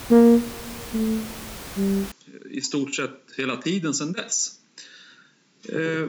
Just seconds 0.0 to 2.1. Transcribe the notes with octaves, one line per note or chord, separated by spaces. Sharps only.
A#3
A3
G3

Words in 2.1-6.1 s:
i stort sett hela tiden sedan dess. Eh,